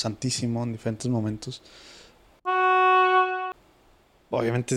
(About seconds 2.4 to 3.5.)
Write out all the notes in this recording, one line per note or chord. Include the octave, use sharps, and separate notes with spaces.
F#4